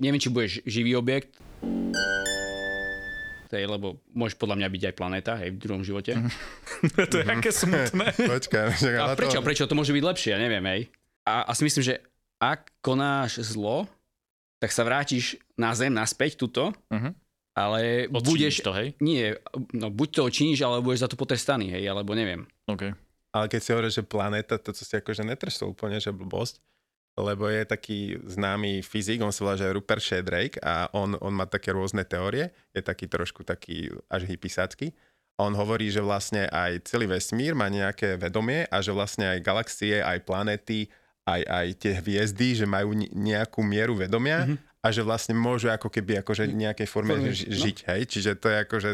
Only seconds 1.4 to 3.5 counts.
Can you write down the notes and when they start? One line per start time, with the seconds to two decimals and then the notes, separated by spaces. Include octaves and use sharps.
1.61 F#1
1.94 G2 F#6 G6
2.26 A6